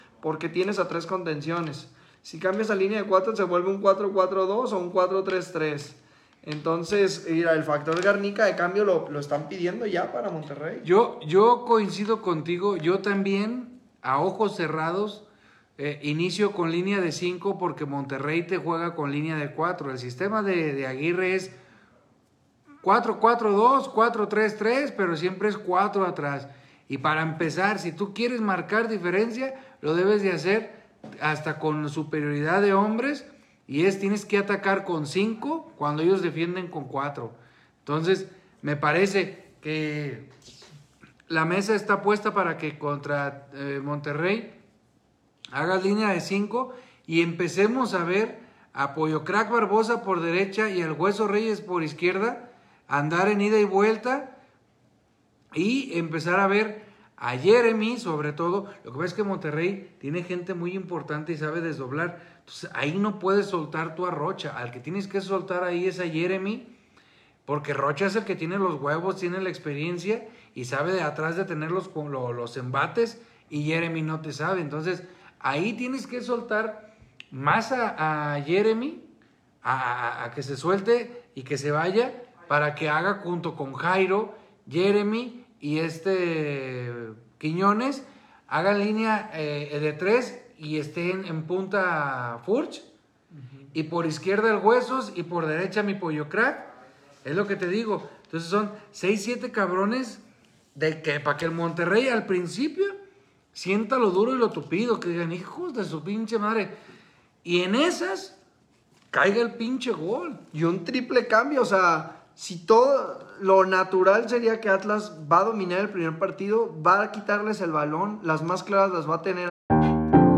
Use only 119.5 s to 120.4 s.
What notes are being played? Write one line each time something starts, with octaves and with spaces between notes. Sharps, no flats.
D#2 G5
D3 F3 C4 G5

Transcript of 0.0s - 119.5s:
porque tienes a tres contenciones. Si cambias a línea de 4 se vuelve un 4-4-2 o un 4-3-3. Entonces, mira, el factor Garnica de cambio lo, lo, están pidiendo ya para Monterrey. Yo, yo coincido contigo, yo también, a ojos cerrados, eh, inicio con línea de 5 porque Monterrey te juega con línea de 4. El sistema de, Aguirre es 4-4-2, 4-3-3, pero siempre es 4 atrás. Y para empezar, si tú quieres marcar diferencia, lo debes de hacer hasta con superioridad de hombres y es tienes que atacar con 5 cuando ellos defienden con 4. Entonces, me parece que la mesa está puesta para que contra eh, Monterrey hagas línea de 5 y empecemos a ver a Pollo Crack Barbosa por derecha y al Hueso Reyes por izquierda, andar en ida y vuelta y empezar a ver a Jeremy sobre todo. Lo que pasa es que Monterrey tiene gente muy importante y sabe desdoblar. Entonces ahí no puedes soltar tu a Rocha. Al que tienes que soltar ahí es a Jeremy. Porque Rocha es el que tiene los huevos, tiene la experiencia y sabe de atrás de tener los, los embates y Jeremy no te sabe. Entonces, Ahí tienes que soltar más a, Jeremy, a, que se suelte y que se vaya, para que haga junto con Jairo, Jeremy y este Quiñones, hagan línea eh, de tres y estén en punta Furch. Y por izquierda el Huesos y por derecha mi Pollo Crack. Es lo que te digo. Entonces son 6, 7 cabrones de que para que el Monterrey al principio sienta lo duro y lo tupido, que digan, hijos de su pinche madre. Y en esas caiga el pinche gol. Y un triple cambio, o sea, si todo lo natural sería que Atlas va a dominar el primer partido, va a quitarles el balón, las más claras las va a tener